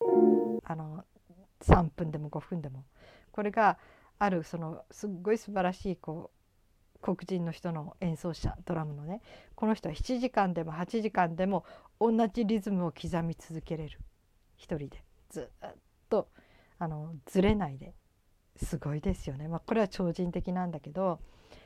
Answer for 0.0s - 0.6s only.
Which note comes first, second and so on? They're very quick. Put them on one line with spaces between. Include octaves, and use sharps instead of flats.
A#4 F#4 F4 D4 A3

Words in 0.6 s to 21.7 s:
あの 3分でも5分でも。これがあるそのすっごい素晴らしいこう黒人の人の演奏者ドラムのね。この人は7時間でも8時間でも 同じリズムを刻み続けれる。一人で。ずっとあのずれないで。すごいですよね、まあ、これは超人的なんだけど